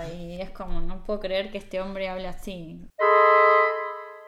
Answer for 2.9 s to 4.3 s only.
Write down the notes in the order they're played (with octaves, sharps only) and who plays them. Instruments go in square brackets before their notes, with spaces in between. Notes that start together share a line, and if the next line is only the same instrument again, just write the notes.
[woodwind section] G#4 A4 D#5 B5 C6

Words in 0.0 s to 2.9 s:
Y es como, no puedo creer que este hombre hable así.